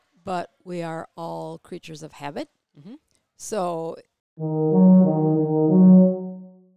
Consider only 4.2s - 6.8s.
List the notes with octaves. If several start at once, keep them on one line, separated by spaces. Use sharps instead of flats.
D#3
F#3
D#3
D#3
F#3